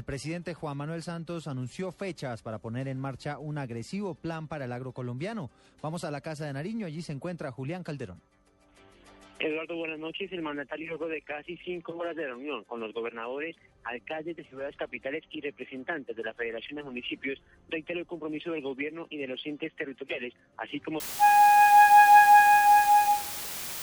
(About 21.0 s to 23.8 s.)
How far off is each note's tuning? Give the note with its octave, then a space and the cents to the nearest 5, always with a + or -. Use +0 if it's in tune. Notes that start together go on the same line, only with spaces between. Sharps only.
G#5 -10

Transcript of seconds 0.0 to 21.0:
presidente Juan Manuel Santos anunció fechas para poner en marcha un agresivo plan para el agro colombiano. Vamos a la Casa de Nariño, allí se encuentra Julián Calderón. Eduardo, buenas noches. El mandatario luego de casi cinco horas de reunión con los gobernadores, alcaldes de ciudades capitales y representantes de la Federación de Municipios, reiteró el compromiso del gobierno y de los entes territoriales, así como